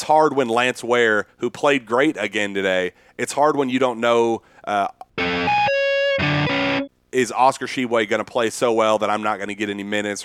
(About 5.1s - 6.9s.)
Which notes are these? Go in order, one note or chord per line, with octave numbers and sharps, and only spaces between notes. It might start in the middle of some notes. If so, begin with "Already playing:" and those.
C4 A4
B1 G#5
C#5
F#2 D3
C#4 B4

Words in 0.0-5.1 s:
hard when Lance Ware, who played great again today, it's hard when you don't know uh,